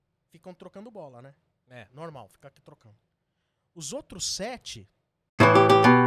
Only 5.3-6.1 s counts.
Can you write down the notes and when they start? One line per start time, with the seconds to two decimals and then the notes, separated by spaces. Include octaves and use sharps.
5.40 A2 E3 E4
5.55 G4
5.70 G4
5.84 B2